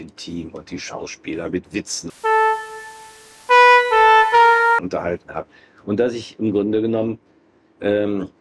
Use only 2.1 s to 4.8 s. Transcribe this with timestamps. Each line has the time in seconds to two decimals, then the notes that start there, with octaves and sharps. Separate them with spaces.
2.24 A4
3.50 B4
3.92 A4
4.33 A#4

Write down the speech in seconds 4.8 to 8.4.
unterhalten habe. Und dass ich im Grunde genommen ähm,